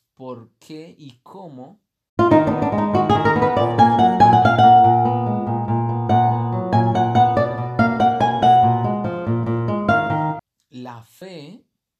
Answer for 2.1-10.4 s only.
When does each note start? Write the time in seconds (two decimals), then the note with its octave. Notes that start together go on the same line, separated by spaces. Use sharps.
2.19 F4
2.31 D#3 D#4
2.47 D4
2.51 B3
2.62 D4
2.72 G#3
2.78 D#4
2.93 D#3 F#4
3.09 G#4
3.15 D#3
3.25 A#4
3.36 B3
3.42 B4
3.57 A#2 D5
3.78 A#3 G#5
3.99 F#3 F#5
4.20 A#2 G#5
4.33 F#5
4.42 A#2 F5
4.58 A#3 F#5
4.84 A#2
5.05 B3
5.26 G#3
5.47 A#2
5.68 A#2
5.89 B3
6.09 A#2 F#5
6.31 B3
6.52 F#3
6.73 A#2 G#5
6.94 A#2 F#5
7.15 B3 F#5
7.37 B2 D5
7.58 B2
7.79 A#3 F5
8.00 A#3 F#5
8.20 B2 G#5
8.42 B2 F#5
8.63 A#2
8.84 G#3
9.04 F3
9.26 A#2
9.46 A#2
9.68 G#3
9.88 D#3 F5
10.10 D#3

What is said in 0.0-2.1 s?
por qué y cómo